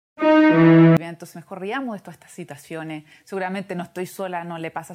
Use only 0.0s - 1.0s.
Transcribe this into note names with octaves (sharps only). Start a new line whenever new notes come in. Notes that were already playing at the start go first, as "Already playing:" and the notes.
D#4
E3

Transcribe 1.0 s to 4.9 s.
bien, entonces mejor riamos de todas estas situaciones, seguramente no estoy sola, no le pasa